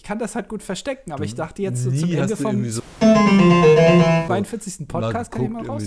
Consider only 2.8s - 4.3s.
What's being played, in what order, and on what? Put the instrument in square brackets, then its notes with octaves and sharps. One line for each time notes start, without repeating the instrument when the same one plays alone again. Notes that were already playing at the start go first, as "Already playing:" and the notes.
[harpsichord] A3
G#3
G3
F3
F3
D#3
E3
F3
E3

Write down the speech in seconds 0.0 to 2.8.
kann das halt gut verstecken, aber ich dachte jetzt so zum Nie Ende vom irgendwie so